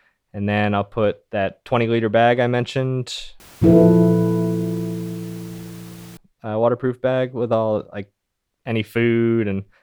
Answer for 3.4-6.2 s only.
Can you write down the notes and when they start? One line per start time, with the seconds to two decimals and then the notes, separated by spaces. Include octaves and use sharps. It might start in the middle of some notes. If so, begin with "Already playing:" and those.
3.62 A#2 F3 E4 A4 B4